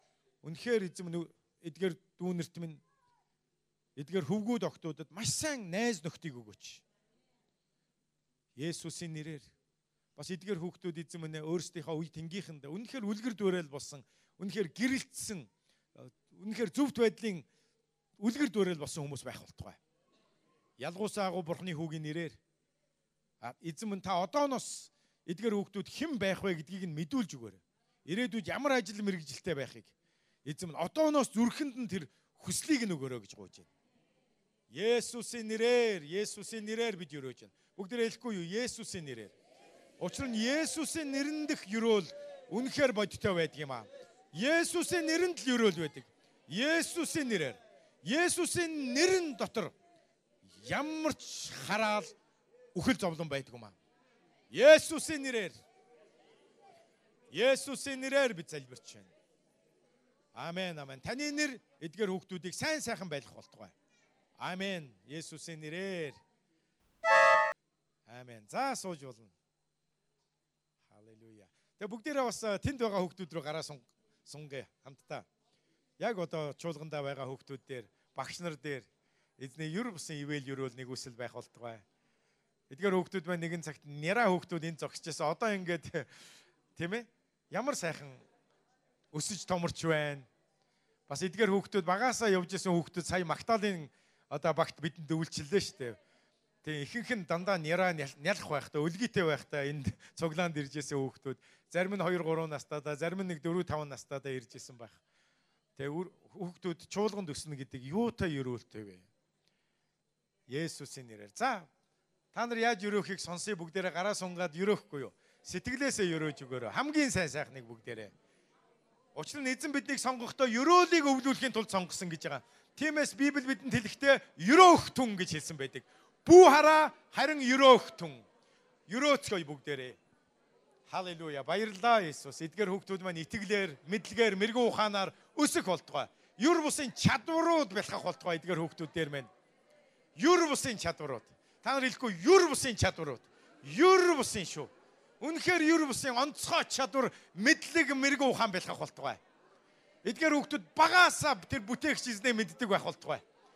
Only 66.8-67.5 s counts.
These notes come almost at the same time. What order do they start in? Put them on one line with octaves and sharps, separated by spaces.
E5 A5 C#5 D#5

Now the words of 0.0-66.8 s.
Үнэхээр эзэн минь эдгээр дүүнерт минь эдгээр хөвгүүд октодод маш сайн найз нөхдийг өгөөч. Есүсийн нэрээр бас эдгээр хүүхдүүд эзэн минь өөрсдийнхөө үе тэнгийнхэнд үнэхээр үлгэр дуурайл болсон үнэхээр гэрэлтсэн үнэхээр зөвхт байдлын үлгэр дуурайл болсон хүмүүс байх болтугай. Ялгуусаа агуу бурхны хүүгийн нэрээр эзэн минь та одооноос эдгээр хүүхдүүд хэн байх вэ гэдгийг нь мэдүүлж өгөөрэй. Ирээдүйд ямар ажил мэрэгжилтэй байхыг эзэн минь одооноос зүрхэнд нь тэр хүслийг нь өгөөрэй гэж гуйж байна. Есүсийн нэрээр, Есүсийн нэрээр бид өрөөж байна. Бүгд хэлэхгүй юу? Есүсийн нэрээр. Учир нь Есүсийн нэрэн дэх юрөөл үнэхээр бодиттой байдаг юм аа. Есүсийн нэрэнд л юрөөл байдаг. Есүсийн нэрээр. Есүсийн нэрэн дотор ямар ч хараал үхэл зовлон байдаг юм аа. Есүсийн нэрээр. Есүсийн нэрээр бид залбирч байна. Амен амен. Таны нэр эдгээр хүүхдүүдийг сайн сайхан байлгах болтугай. Амен. Есүсийн нэрээр.